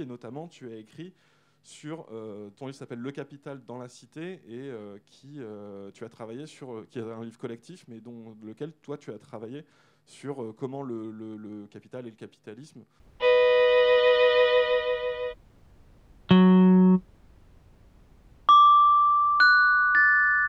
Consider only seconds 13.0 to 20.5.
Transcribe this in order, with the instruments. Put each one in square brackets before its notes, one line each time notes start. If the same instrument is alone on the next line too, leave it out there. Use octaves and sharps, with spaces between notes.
[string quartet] B4 D#5
[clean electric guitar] F#3
[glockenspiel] D6
F#6
A6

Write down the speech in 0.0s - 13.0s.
Et notamment, tu as écrit sur euh, ton livre s'appelle Le Capital dans la cité et euh, qui euh, tu as travaillé sur qui est un livre collectif mais dont lequel toi tu as travaillé sur comment le, capital et le capitalisme